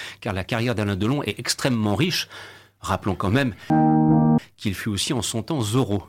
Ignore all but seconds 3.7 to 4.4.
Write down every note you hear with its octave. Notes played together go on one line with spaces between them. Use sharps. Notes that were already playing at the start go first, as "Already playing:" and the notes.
Already playing: D#3 A#3 D#4 G5
D#3 A#3 D#4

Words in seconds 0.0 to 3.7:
car la carrière d'Alain Delon est extrêmement riche. Rappelons quand même